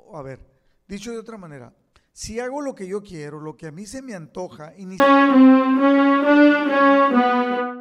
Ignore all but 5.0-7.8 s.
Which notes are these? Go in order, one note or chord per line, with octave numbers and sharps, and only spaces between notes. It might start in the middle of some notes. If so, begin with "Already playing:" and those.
Already playing: C#4
C4
C#4
D4
C#4
B3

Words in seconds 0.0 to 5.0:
A ver, dicho de otra manera, si hago lo que yo quiero, lo que a mí se me antoja y ni